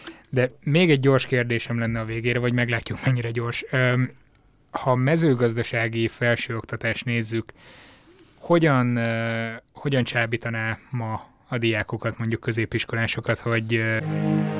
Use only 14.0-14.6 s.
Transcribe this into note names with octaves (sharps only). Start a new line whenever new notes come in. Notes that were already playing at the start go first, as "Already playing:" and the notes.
Already playing: G#2 D#3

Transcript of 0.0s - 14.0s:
De még egy gyors kérdésem lenne a végére, vagy meglátjuk mennyire gyors. Ha mezőgazdasági felsőoktatást nézzük, hogyan, hogyan csábítaná ma a diákokat, mondjuk középiskolásokat, hogy